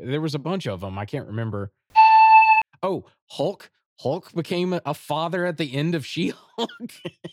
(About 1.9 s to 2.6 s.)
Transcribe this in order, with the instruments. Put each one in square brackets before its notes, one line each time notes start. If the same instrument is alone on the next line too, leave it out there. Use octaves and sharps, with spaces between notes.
[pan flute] A5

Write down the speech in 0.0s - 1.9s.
There was a bunch of them. I can't remember.